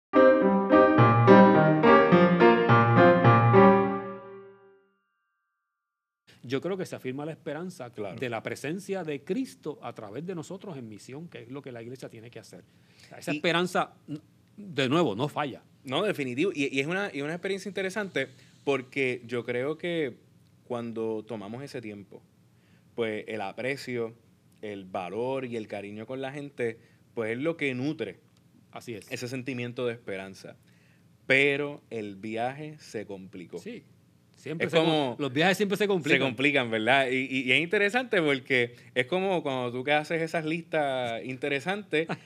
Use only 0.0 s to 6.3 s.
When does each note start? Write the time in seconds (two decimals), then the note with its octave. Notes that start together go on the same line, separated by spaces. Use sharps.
0.13 C4 D#4 G4
0.42 G3
0.70 C4 D#4 G4
0.98 A#2
1.27 G3 C4 D#4
1.55 D#3
1.83 A#3 C#4 G4
2.12 F3
2.40 A#3 F4
2.69 A#2
2.96 F3 C4 F4
3.24 A#2
3.53 G3 C#4 G4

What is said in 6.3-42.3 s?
yo creo que se afirma la esperanza de la presencia de Cristo a través de nosotros en misión, que es lo que la iglesia tiene que hacer. Esa esperanza, de nuevo, no falla. No, definitivo. Y, es, una, y una experiencia interesante porque yo creo que cuando tomamos ese tiempo, pues el aprecio, el valor y el cariño con la gente, pues es lo que nutre Así es. ese sentimiento de esperanza. Pero el viaje se complicó. Sí. Siempre es como, los viajes siempre se complican. Se complican, ¿verdad? Y, y, es interesante porque es como cuando tú que haces esas listas interesantes,